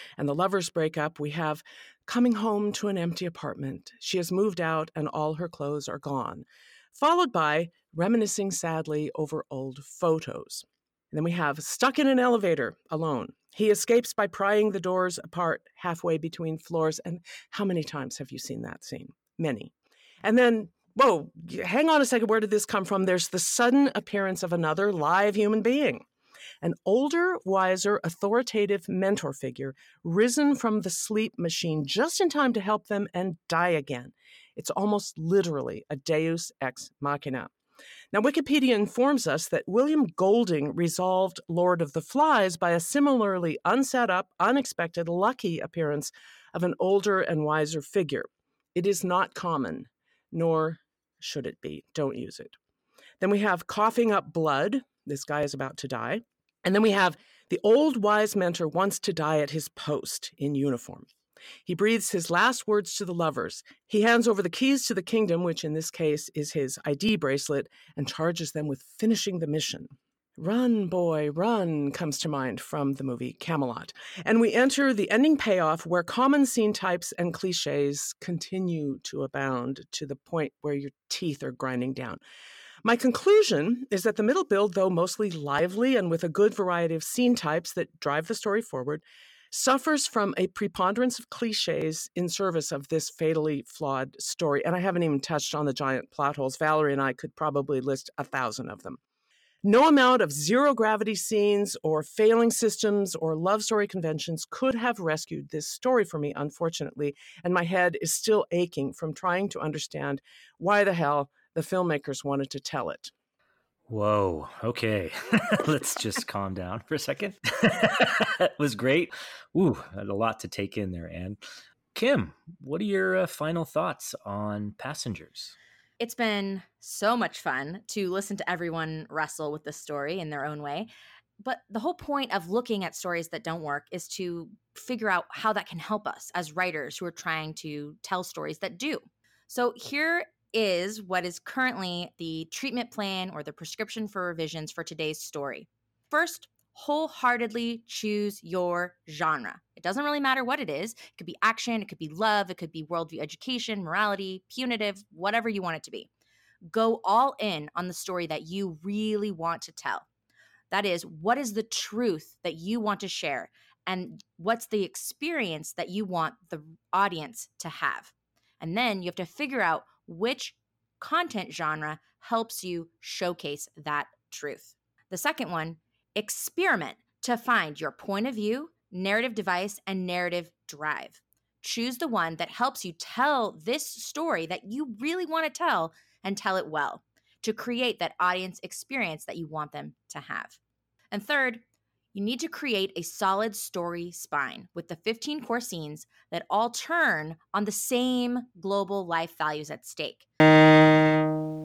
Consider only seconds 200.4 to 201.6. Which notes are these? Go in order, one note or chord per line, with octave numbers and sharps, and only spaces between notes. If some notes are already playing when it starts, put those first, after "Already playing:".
Already playing: D#3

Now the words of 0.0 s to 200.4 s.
and the lovers break up, we have coming home to an empty apartment. She has moved out and all her clothes are gone, followed by reminiscing sadly over old photos. And then we have stuck in an elevator alone. He escapes by prying the doors apart halfway between floors. And how many times have you seen that scene? Many. And then whoa, hang on a second, where did this come from? There's the sudden appearance of another live human being an older, wiser, authoritative mentor figure risen from the sleep machine just in time to help them and die again. It's almost literally a deus ex machina. Now, Wikipedia informs us that William Golding resolved Lord of the Flies by a similarly unset up, unexpected, lucky appearance of an older and wiser figure. It is not common, nor should it be. Don't use it. Then we have coughing up blood. This guy is about to die. And then we have the old wise mentor wants to die at his post in uniform. He breathes his last words to the lovers. He hands over the keys to the kingdom, which in this case is his ID bracelet, and charges them with finishing the mission. Run, boy, run comes to mind from the movie Camelot. And we enter the ending payoff where common scene types and cliches continue to abound to the point where your teeth are grinding down. My conclusion is that the middle build, though mostly lively and with a good variety of scene types that drive the story forward, suffers from a preponderance of cliches in service of this fatally flawed story. And I haven't even touched on the giant plot holes. Valerie and I could probably list a thousand of them. No amount of zero gravity scenes or failing systems or love story conventions could have rescued this story for me, unfortunately. And my head is still aching from trying to understand why the hell the filmmakers wanted to tell it. Whoa. Okay. Let's just calm down for a second. that was great. Ooh, a lot to take in there, Anne. Kim, what are your uh, final thoughts on Passengers? It's been so much fun to listen to everyone wrestle with the story in their own way. But the whole point of looking at stories that don't work is to figure out how that can help us as writers who are trying to tell stories that do. So here is what is currently the treatment plan or the prescription for revisions for today's story. First, wholeheartedly choose your genre. It doesn't really matter what it is. It could be action, it could be love, it could be worldview education, morality, punitive, whatever you want it to be. Go all in on the story that you really want to tell. That is, what is the truth that you want to share? And what's the experience that you want the audience to have? And then you have to figure out which content genre helps you showcase that truth. The second one Experiment to find your point of view, narrative device, and narrative drive. Choose the one that helps you tell this story that you really want to tell and tell it well to create that audience experience that you want them to have. And third, you need to create a solid story spine with the 15 core scenes that all turn on the same global life values at stake.